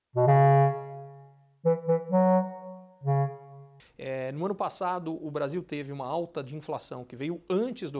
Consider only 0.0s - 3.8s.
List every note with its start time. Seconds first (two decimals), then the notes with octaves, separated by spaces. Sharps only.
0.16 B2
0.27 C#3
1.66 E3
1.88 E3
2.11 F#3
3.04 C#3